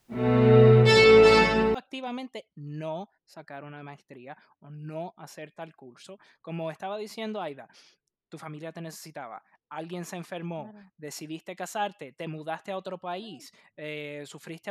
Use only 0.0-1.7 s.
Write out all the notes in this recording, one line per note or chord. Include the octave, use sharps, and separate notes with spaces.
B1 B2 A3
A1 A2 F#3 A3 A4
A4